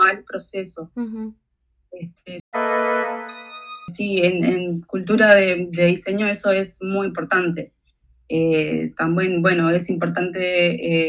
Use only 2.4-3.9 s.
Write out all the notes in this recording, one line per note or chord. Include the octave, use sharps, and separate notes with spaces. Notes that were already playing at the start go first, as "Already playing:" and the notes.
A#3 A4 B4 D#5 E5
D#6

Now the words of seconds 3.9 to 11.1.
sí, en, cultura de, diseño eso es muy importante. Eh, también, bueno, es importante